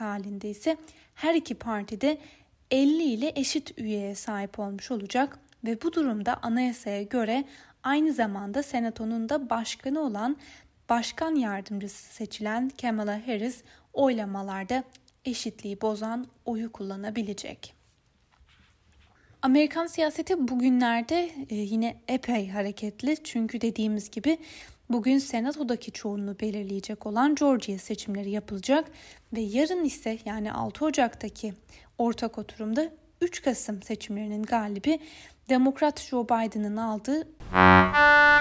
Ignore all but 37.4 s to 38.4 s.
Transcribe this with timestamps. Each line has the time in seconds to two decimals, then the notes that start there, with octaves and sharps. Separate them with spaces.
37.52 F#2
37.93 D4